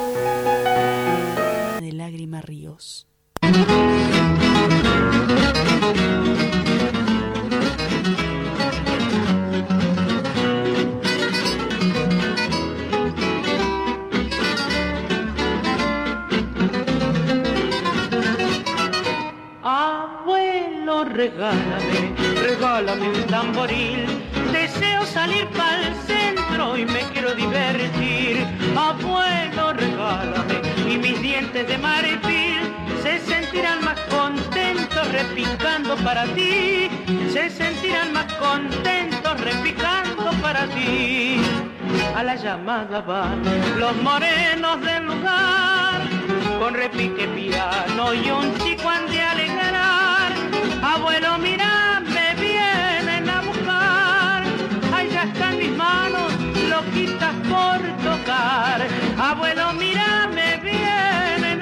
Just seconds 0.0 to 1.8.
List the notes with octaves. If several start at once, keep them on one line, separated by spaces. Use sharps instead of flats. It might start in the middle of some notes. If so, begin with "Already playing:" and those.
Already playing: B3 G#5
B2
G#5
B3 G#5
F#5
B2
F3 G#5
A3 D#5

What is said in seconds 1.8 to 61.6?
de Lágrima Ríos. Regálame, regálame un tamboril. Deseo salir para el centro y me quiero divertir. Abuelo, regálame y mis dientes de marfil se sentirán más contentos repicando para ti. Se sentirán más contentos repicando para ti. A la llamada van los morenos del lugar con repique piano y un chico de alegrar Abuelo, mira, me vienen a buscar. Ahí ya están mis manos, loquitas por tocar. Abuelo, mira, me vienen